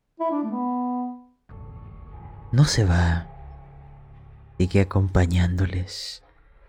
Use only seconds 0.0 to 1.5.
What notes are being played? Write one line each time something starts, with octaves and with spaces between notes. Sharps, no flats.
E4
D4
A3
B3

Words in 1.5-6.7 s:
no se va, sigue acompañándoles.